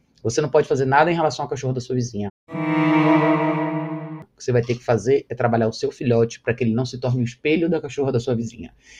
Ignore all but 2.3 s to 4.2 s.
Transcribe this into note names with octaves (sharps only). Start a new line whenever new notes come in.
D#3 E3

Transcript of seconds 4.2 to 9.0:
O que você vai ter que fazer é trabalhar o seu filhote para que ele não se torne o espelho da cachorra da sua vizinha.